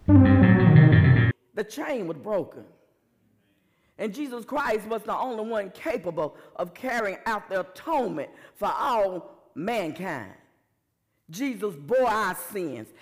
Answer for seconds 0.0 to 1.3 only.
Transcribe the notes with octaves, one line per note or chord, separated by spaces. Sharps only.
G2 D4
C4
G2
A2 F#3
A#2
D#3
C3
F#2 A#2
C3
A#2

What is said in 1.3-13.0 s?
the chain was broken. And Jesus Christ was the only one capable of carrying out the atonement for all mankind. Jesus bore our sins.